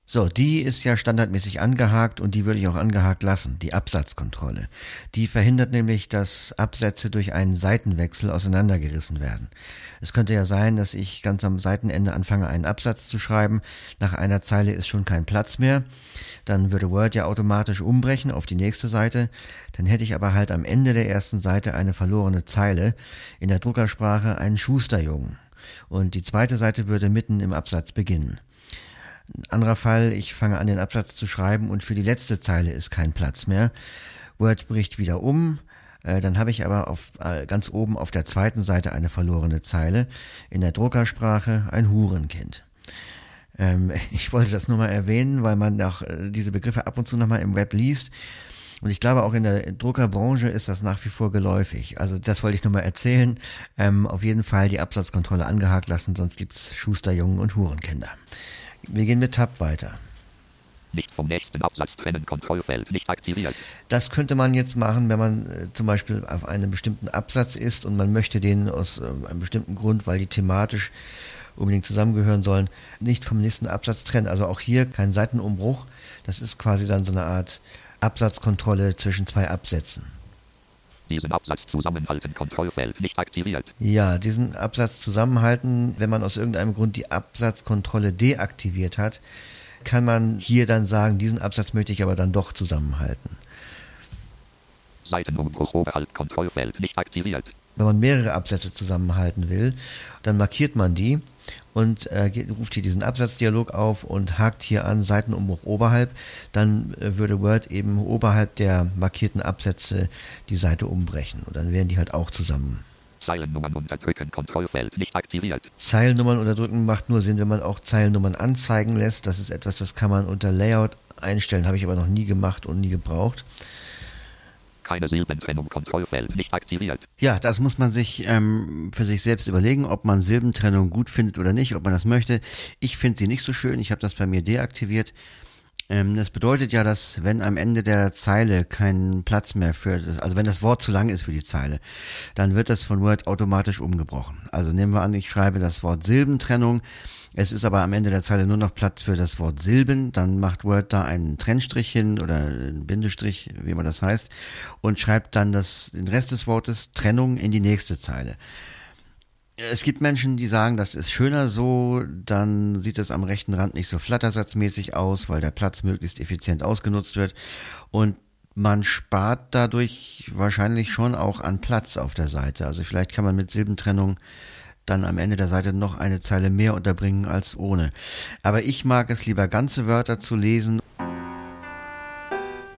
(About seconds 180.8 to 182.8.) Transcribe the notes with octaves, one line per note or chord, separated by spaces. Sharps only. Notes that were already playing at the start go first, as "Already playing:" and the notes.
F2 F#3
D4
B2 G4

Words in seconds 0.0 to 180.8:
So, die ist ja standardmäßig angehakt und die würde ich auch angehakt lassen, die Absatzkontrolle. Die verhindert nämlich, dass Absätze durch einen Seitenwechsel auseinandergerissen werden. Es könnte ja sein, dass ich ganz am Seitenende anfange, einen Absatz zu schreiben. Nach einer Zeile ist schon kein Platz mehr. Dann würde Word ja automatisch umbrechen auf die nächste Seite. Dann hätte ich aber halt am Ende der ersten Seite eine verlorene Zeile. In der Druckersprache einen Schusterjungen und die zweite Seite würde mitten im Absatz beginnen. Ein anderer Fall, ich fange an den Absatz zu schreiben und für die letzte Zeile ist kein Platz mehr. Word bricht wieder um, äh, dann habe ich aber auf, äh, ganz oben auf der zweiten Seite eine verlorene Zeile. In der Druckersprache ein Hurenkind. Ähm, ich wollte das nur mal erwähnen, weil man auch äh, diese Begriffe ab und zu nochmal im Web liest. Und ich glaube, auch in der Druckerbranche ist das nach wie vor geläufig. Also das wollte ich nur mal erzählen. Ähm, auf jeden Fall die Absatzkontrolle angehakt lassen, sonst gibt's Schusterjungen und Hurenkinder. Wir gehen mit Tab weiter. Nicht vom nächsten Absatz trennen, Kontrollfeld nicht aktiviert. Das könnte man jetzt machen, wenn man äh, zum Beispiel auf einem bestimmten Absatz ist und man möchte den aus äh, einem bestimmten Grund, weil die thematisch unbedingt zusammengehören sollen, nicht vom nächsten Absatz trennen. Also auch hier kein Seitenumbruch. Das ist quasi dann so eine Art Absatzkontrolle zwischen zwei Absätzen. Diesen Absatz zusammenhalten, Kontrollfeld nicht aktiviert. Ja, diesen Absatz zusammenhalten, wenn man aus irgendeinem Grund die Absatzkontrolle deaktiviert hat, kann man hier dann sagen, diesen Absatz möchte ich aber dann doch zusammenhalten. Seitenumbruch oberhalb Kontrollfeld nicht aktiviert. Wenn man mehrere Absätze zusammenhalten will, dann markiert man die und äh, ruft hier diesen Absatzdialog auf und hakt hier an Seitenumbruch oberhalb, dann äh, würde Word eben oberhalb der markierten Absätze die Seite umbrechen und dann wären die halt auch zusammen. Zeilennummern unterdrücken, Kontrollfeld nicht aktiviert. Zeilennummern unterdrücken macht nur Sinn, wenn man auch Zeilennummern anzeigen lässt. Das ist etwas, das kann man unter Layout einstellen, habe ich aber noch nie gemacht und nie gebraucht. Keine Silbentrennung. Kontrollfeld nicht aktiviert. Ja, das muss man sich ähm, für sich selbst überlegen, ob man Silbentrennung gut findet oder nicht, ob man das möchte. Ich finde sie nicht so schön. Ich habe das bei mir deaktiviert. Ähm, das bedeutet ja, dass wenn am Ende der Zeile kein Platz mehr für das, also wenn das Wort zu lang ist für die Zeile, dann wird das von Word automatisch umgebrochen. Also nehmen wir an, ich schreibe das Wort Silbentrennung. Es ist aber am Ende der Zeile nur noch Platz für das Wort Silben. Dann macht Word da einen Trennstrich hin oder einen Bindestrich, wie man das heißt, und schreibt dann das, den Rest des Wortes Trennung in die nächste Zeile. Es gibt Menschen, die sagen, das ist schöner so, dann sieht es am rechten Rand nicht so flattersatzmäßig aus, weil der Platz möglichst effizient ausgenutzt wird und man spart dadurch wahrscheinlich schon auch an Platz auf der Seite. Also vielleicht kann man mit Silbentrennung dann am Ende der Seite noch eine Zeile mehr unterbringen als ohne. Aber ich mag es lieber ganze Wörter zu lesen